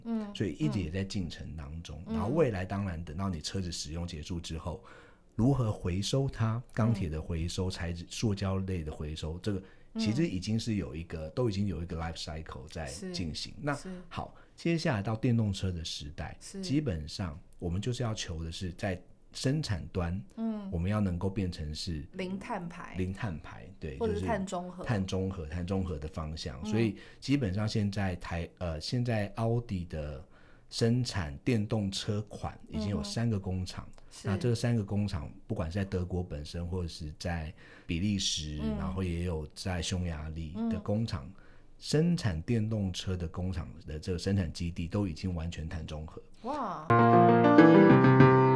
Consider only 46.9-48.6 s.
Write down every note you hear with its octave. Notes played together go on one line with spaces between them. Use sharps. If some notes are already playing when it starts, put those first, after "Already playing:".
Already playing: A#2
A#3
F3
A#3
D4
E3
G3
C3
C3
C3